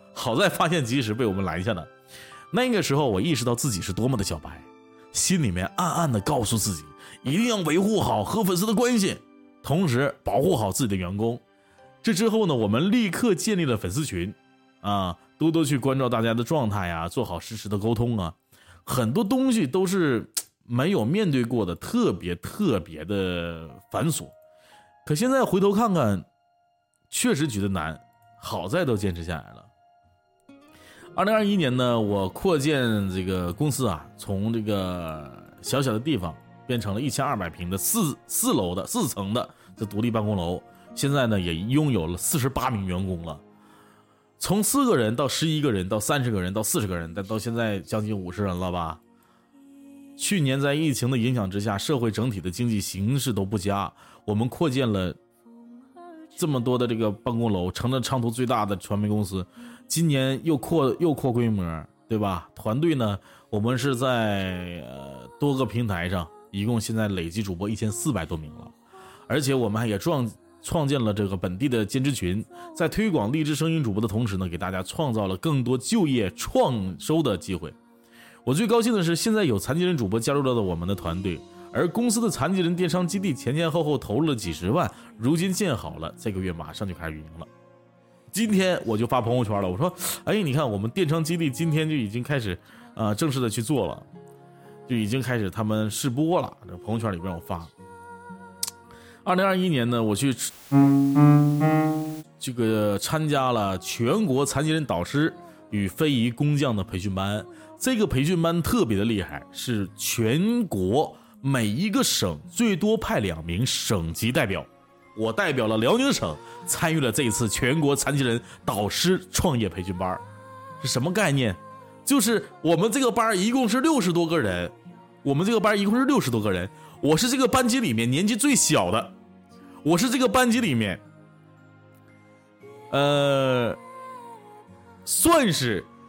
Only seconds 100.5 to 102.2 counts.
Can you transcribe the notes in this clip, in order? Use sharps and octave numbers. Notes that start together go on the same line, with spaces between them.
C#3
D3
D#3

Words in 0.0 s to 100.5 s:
好在发现及时，被我们拦下了。那个时候我意识到自己是多么的小白，心里面暗暗的告诉自己。一定要维护好和粉丝的关系，同时保护好自己的员工。这之后呢，我们立刻建立了粉丝群，啊，多多去关照大家的状态呀，做好实时的沟通啊。很多东西都是没有面对过的，特别特别的繁琐。可现在回头看看，确实觉得难。好在都坚持下来了。二零二一年呢，我扩建这个公司啊，从这个小小的地方变成了一千二百平的四四楼的四层的这独立办公楼。现在呢，也拥有了四十八名员工了，从四个人到十一个人，到三十个人，到四十个人，但到现在将近五十人了吧？去年在疫情的影响之下，社会整体的经济形势都不佳，我们扩建了。这么多的这个办公楼，成了昌图最大的传媒公司。今年又扩又扩规模，对吧？团队呢，我们是在呃多个平台上，一共现在累计主播一千四百多名了。而且我们还也创创建了这个本地的兼职群，在推广励志声音主播的同时呢，给大家创造了更多就业创收的机会。我最高兴的是，现在有残疾人主播加入到了我们的团队。而公司的残疾人电商基地前前后后投入了几十万，如今建好了，这个月马上就开始运营了。今天我就发朋友圈了，我说：“哎，你看我们电商基地今天就已经开始，呃，正式的去做了，就已经开始他们试播了。”这朋友圈里边我发。二零二一年呢，我去